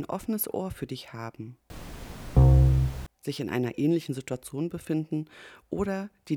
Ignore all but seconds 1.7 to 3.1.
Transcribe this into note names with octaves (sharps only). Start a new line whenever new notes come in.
C2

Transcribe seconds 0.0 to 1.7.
offenes Ohr für dich haben,